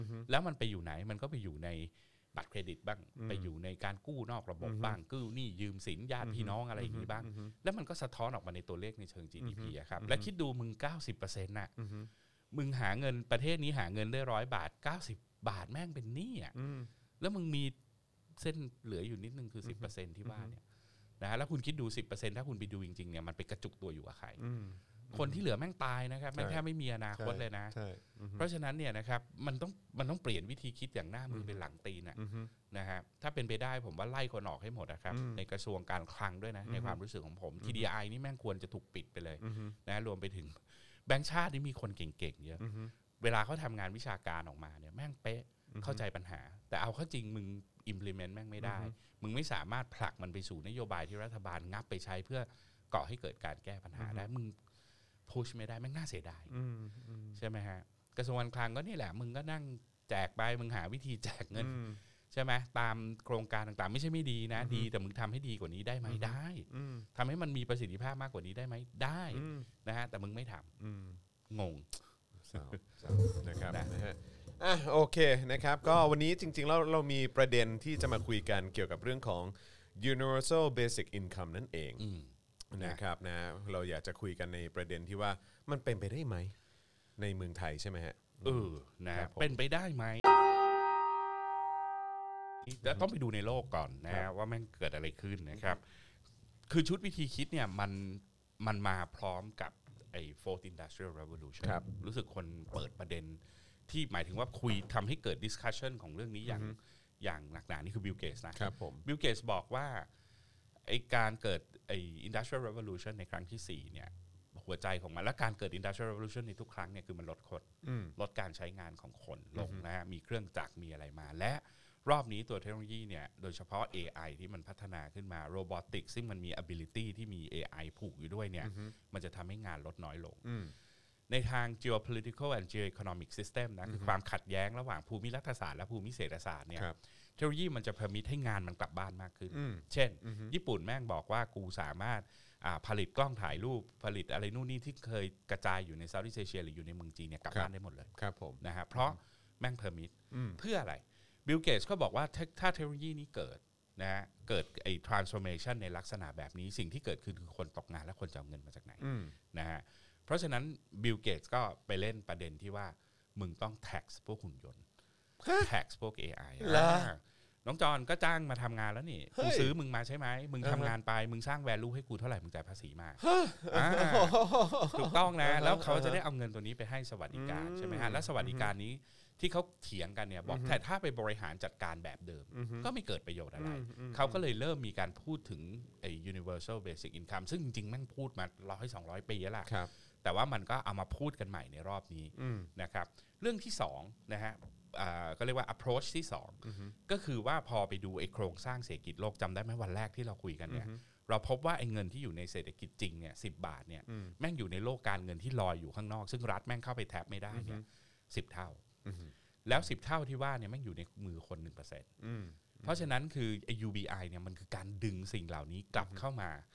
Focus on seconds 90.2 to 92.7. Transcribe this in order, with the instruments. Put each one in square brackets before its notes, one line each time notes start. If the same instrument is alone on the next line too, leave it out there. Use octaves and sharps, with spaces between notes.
[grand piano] G4 A#5 D#6